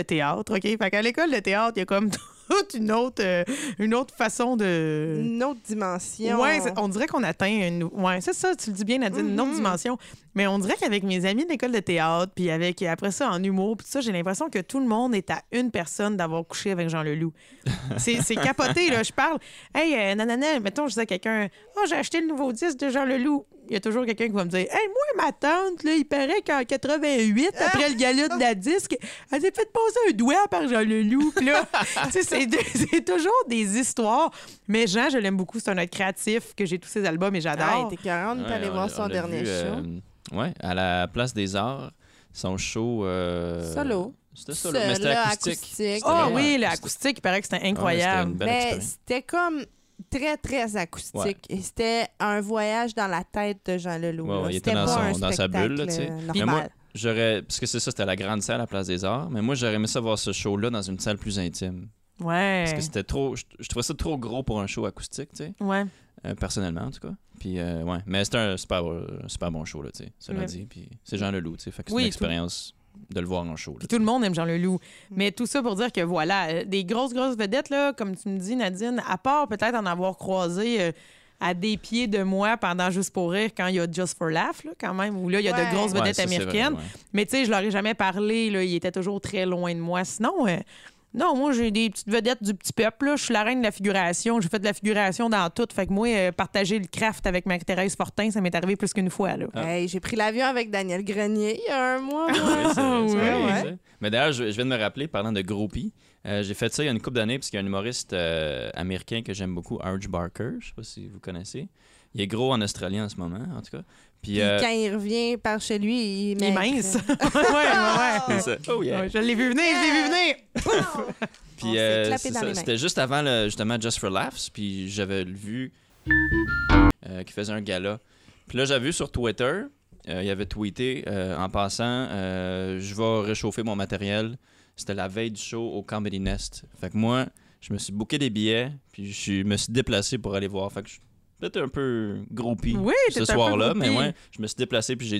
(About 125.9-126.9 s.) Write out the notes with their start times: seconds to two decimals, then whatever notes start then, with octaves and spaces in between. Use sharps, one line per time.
126.06 C2 D#4 A6
126.31 A2 E4
126.47 G1 F6
126.69 F1 E2 G2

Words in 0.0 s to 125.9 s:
théâtre, OK? Fait qu'à l'école de théâtre, il y a comme toute une autre, euh, une autre façon de... Une autre dimension. Ouais, on dirait qu'on atteint une. Ouais, c'est ça, tu le dis bien, Nadine, une autre Mhm. dimension. Mais on dirait qu'avec mes amis de l'école de théâtre, puis avec après ça en humour, puis tout ça, j'ai l'impression que tout le monde est à une personne d'avoir couché avec Jean Leloup. c'est c'est capoté, là. Je parle, hey, euh, nanana, mettons, je dis à quelqu'un, oh, j'ai acheté le nouveau disque de Jean Leloup. Il y a toujours quelqu'un qui va me dire, hey, moi, ma tante, là, il paraît qu'en 88, après le gala de la disque, elle s'est fait passer un doigt par Jean Leloup. Puis là, tu sais, c'est c'est toujours des histoires. Mais Jean, je l'aime beaucoup. C'est un être créatif, que j'ai tous ses albums et Ah, j'adore. t'es 40, t'es allé Ouais, voir on- son dernier vu, show. euh, ouais, à la Place des Arts, son show. euh, Solo. C'était solo, Seul, mais c'était acoustique. Ah vraiment oui, acoustique. l'acoustique, il paraît que c'était Ouais, incroyable. c'était une belle Mais expérience. c'était comme très, très acoustique. Ouais. Et c'était un voyage dans la tête de Jean Leloup. Ouais, il était C'était dans, pas son- un dans sa bulle, là, tu sais. euh, Mais normal. moi, j'aurais. Parce que c'est ça, c'était la grande salle à la Place des Arts. Mais moi, j'aurais aimé ça voir ce show-là dans une salle plus intime. Ouais. Parce que c'était trop. Je, je trouvais ça trop gros pour un show acoustique, tu sais. Ouais. Euh, personnellement, en tout cas. Puis, euh, ouais. Mais c'était un super, euh, super bon show, là, tu sais. Cela Ouais. dit. Puis, c'est Jean Leloup, tu sais. Fait que c'est Oui, une expérience de le voir en show, là, tout le monde aime Jean Leloup. Mais tout ça pour dire que voilà, euh, des grosses, grosses vedettes, là, comme tu me dis, Nadine, à part peut-être en avoir croisé euh, à des pieds de moi pendant Juste pour rire, quand il y a Just for Laugh, là, quand même, où là, il y a Ouais. de grosses Ouais, vedettes ça, c'est vrai, américaines. ouais. Mais tu sais, je leur ai jamais parlé, là, il était toujours très loin de moi. Sinon, euh, non, moi, j'ai des petites vedettes du petit peuple, là. Je suis la reine de la figuration. J'ai fait de la figuration dans tout. Fait que moi, euh, partager le craft avec Marie-Thérèse Fortin, ça m'est arrivé plus qu'une fois, là. Hey, j'ai pris l'avion avec Daniel Grenier il y a un mois. moi. Oui, c'est vrai, c'est Ouais, vrai, ouais. ça. Mais d'ailleurs, je, je viens de me rappeler, parlant de groupie, euh, j'ai fait ça il y a une couple d'années, parce qu'il y a un humoriste euh, américain que j'aime beaucoup, Arch Barker, je sais pas si vous connaissez. Il est gros en Australie en ce moment, en tout cas. Puis, Puis euh, quand il revient par chez lui, il, Il est mince. ouais. Oh yeah. Ouais, je l'ai vu venir, je l'ai vu venir. On Puis euh, c'était juste avant le, justement Just for Laughs, puis j'avais vu